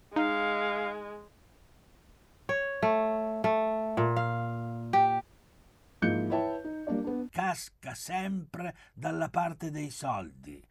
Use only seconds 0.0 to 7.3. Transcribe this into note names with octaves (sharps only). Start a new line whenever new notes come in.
G#3 D#4 F5
C#5
A3
A3
A#2
F5
G4
G#2 F3 A#3 E4 G6 C#7
E4 B4 C#5 E5 G5 A5
D#4
G3 A#3 D4 D5
B3 D4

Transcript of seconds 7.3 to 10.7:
Casca sempre dalla parte dei soldi.